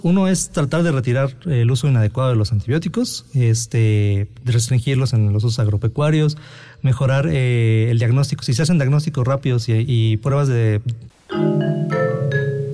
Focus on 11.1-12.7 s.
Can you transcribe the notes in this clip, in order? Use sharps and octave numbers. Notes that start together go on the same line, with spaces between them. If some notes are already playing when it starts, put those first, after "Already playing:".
D#3 G#3 D#4 F4 G4
D3
E3
B2 A4 C5 F5 E6
A2 C#3
G#4